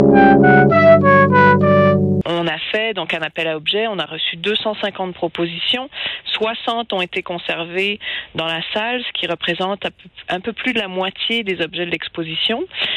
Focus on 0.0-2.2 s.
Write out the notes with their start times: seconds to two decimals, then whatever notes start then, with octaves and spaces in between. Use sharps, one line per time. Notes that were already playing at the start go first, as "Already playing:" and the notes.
Already playing: C#2 C#3 G3
0.12 G5
0.42 F#5
0.72 G2 D3 F#3 E5
1.03 C#5
1.32 B4
1.63 D5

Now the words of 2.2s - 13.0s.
On, a fait donc un appel à objets. On a reçu 250 propositions. 60 ont été conservées dans la salle, ce qui représente un peu plus de la moitié des objets de l'exposition.